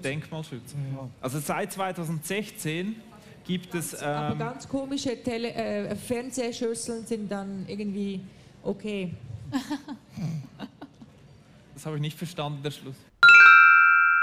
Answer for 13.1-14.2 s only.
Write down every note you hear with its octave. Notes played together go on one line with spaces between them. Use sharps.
F6
E7
D7
G6
E6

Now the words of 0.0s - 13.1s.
Denkmalschutz. Also seit 2016 gibt es. Aber Ähm, ganz komische Tele äh, Fernsehschüsseln sind dann irgendwie okay. das habe ich nicht verstanden, der Schluss.